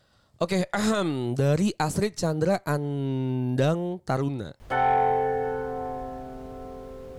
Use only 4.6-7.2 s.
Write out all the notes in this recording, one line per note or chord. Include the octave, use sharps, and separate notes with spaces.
C3 A4 F#5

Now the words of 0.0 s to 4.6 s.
Oke, ahem. dari Astrid Chandra Andang Taruna.